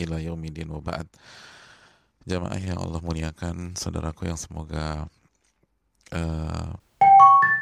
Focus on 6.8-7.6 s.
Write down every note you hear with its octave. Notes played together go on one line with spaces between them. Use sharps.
G5
C#6
A6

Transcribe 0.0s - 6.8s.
ila yaumidin wa ba'd. Jamaah yang Allah muliakan, saudaraku yang semoga uh,